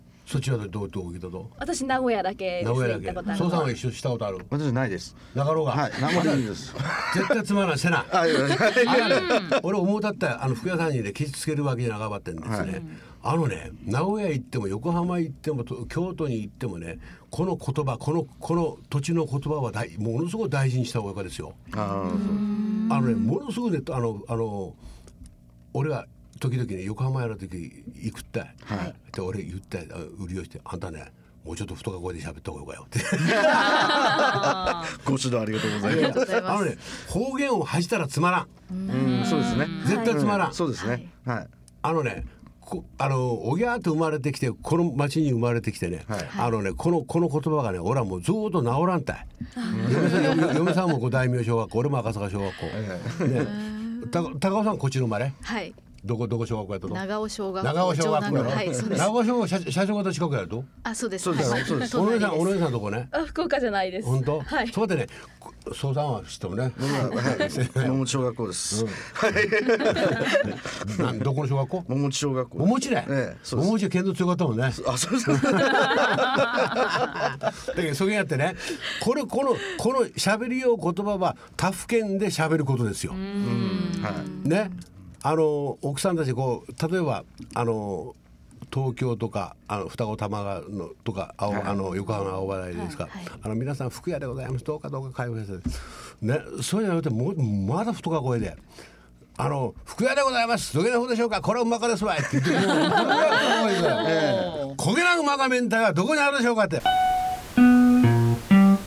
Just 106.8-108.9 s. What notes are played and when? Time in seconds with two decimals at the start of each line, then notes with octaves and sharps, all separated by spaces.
106.86 F#5
107.57 B3
108.04 A#2
108.51 G3